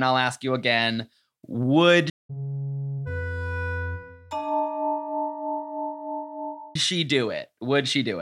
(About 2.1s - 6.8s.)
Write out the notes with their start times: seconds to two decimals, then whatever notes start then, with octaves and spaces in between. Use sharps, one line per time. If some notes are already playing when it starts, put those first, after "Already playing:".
2.29 C#3
3.06 F2 B4
4.31 D4 D#5 A5 A#5